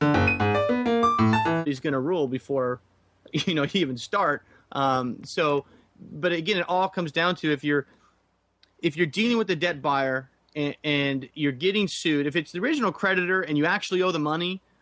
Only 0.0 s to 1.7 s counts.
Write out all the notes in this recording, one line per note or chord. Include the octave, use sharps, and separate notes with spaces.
D3
F#1
D#7
G#2
D5
B3
A#3
D6
A2
A5
E3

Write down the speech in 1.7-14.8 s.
he's going to rule before you know he even start. Um, so, but again, it all comes down to if you're if you're dealing with a debt buyer and, and, you're getting sued, if it's the original creditor and you actually owe the money,